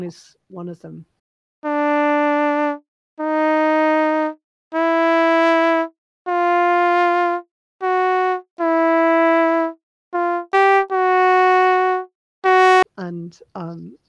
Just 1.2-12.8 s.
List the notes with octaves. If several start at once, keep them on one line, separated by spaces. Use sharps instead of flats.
D4
D#4
E4
F4
F#4
E4
F4
G4
F#4
F#4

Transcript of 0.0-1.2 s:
is one of them.